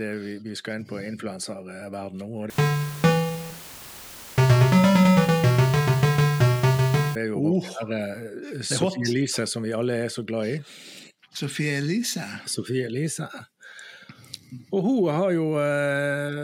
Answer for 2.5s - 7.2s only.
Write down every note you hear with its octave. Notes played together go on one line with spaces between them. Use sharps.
D3
E3
C3
B2
C3
F#3
G3
F#3
F#3
E3
E3
B2
C3
D3
C3
D3
D3
B2
C3
C3
D3